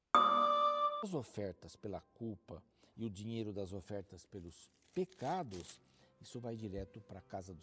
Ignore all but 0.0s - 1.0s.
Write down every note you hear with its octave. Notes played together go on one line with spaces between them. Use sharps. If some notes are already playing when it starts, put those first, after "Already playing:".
D5 D#6